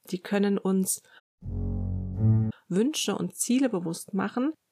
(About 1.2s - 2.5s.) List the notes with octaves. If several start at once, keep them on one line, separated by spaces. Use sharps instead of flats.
F#1
A2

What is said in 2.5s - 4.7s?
Wünsche und Ziele bewusst machen.